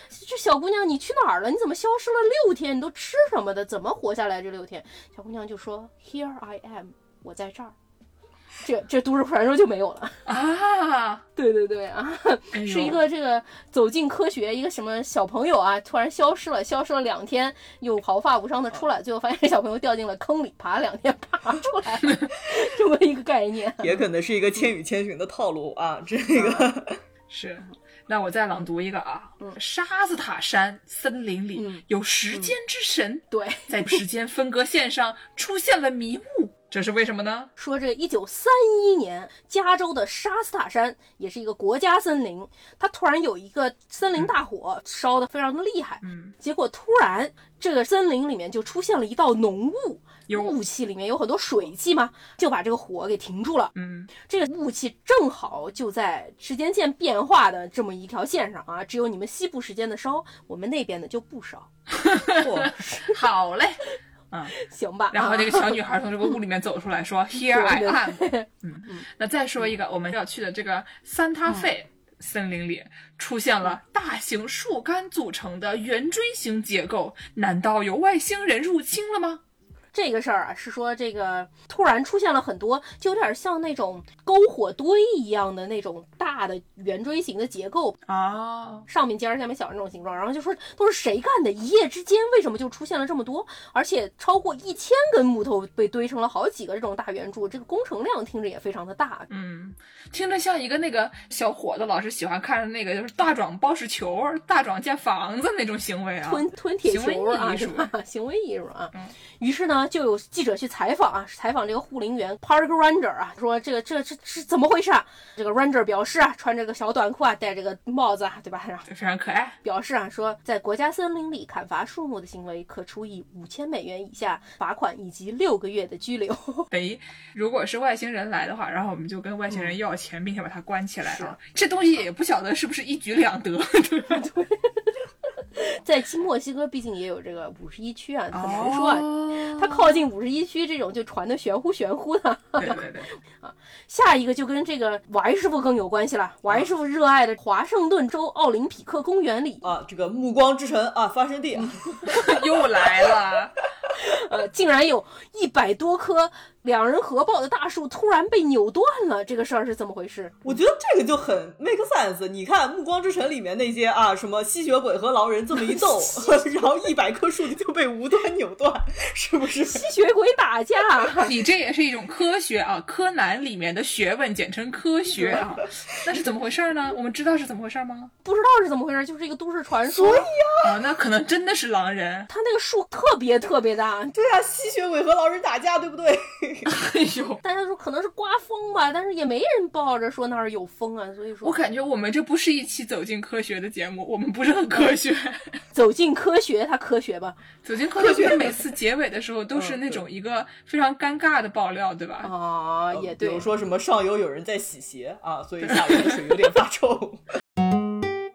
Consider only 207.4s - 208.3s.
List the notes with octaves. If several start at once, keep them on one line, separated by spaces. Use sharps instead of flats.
F#3
G#3
G4